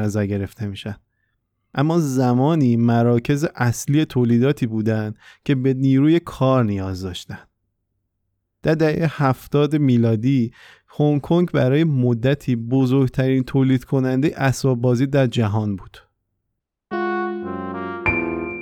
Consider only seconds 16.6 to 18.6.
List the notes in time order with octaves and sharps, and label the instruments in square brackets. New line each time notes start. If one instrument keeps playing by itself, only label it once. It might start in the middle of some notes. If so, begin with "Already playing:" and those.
[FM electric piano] G#3 F4 [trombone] F#4
[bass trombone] F#2 [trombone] C4
[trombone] A#3
[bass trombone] E2 [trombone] F3 [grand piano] D7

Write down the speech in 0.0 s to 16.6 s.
نظر گرفته میشن. اما زمانی مراکز اصلی تولیداتی بودند که به نیروی کار نیاز داشتند. در دهه هفتاد میلادی هنگ کنگ برای مدتی بزرگترین تولید کننده اسباب بازی در جهان بود.